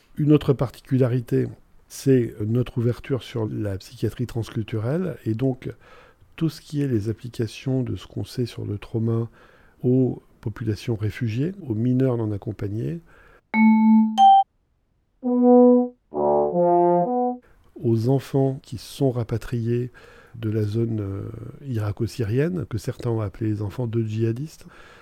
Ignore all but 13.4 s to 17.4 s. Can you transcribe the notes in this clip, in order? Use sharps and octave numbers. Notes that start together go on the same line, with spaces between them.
A3
G5
B3
D2
F3
B3